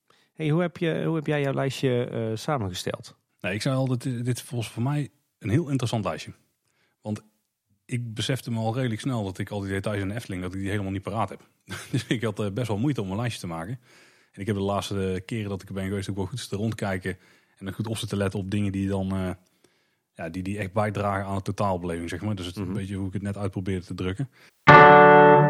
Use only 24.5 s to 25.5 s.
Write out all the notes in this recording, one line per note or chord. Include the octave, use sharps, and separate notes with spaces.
D3 F#3 D4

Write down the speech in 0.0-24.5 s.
Hey, hoe, heb je, hoe heb jij jouw lijstje eh, samengesteld? Nee, ik zei al, dat dit, dit was voor mij een heel interessant lijstje. Want ik besefte me al redelijk snel dat ik al die details in de Efteling, dat ik die helemaal niet paraat heb. Dus ik had eh, best wel moeite om een lijstje te maken. En ik heb de laatste keren dat ik er ben geweest ook wel goed te rondkijken. En dan goed op te letten op dingen die dan, eh, ja, die, die echt bijdragen aan de totaalbeleving, zeg maar. Dus het is een beetje hoe ik het net uitprobeerde te drukken.